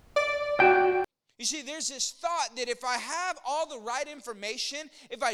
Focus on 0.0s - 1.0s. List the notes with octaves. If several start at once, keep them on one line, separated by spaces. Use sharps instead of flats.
D5
F#4 G5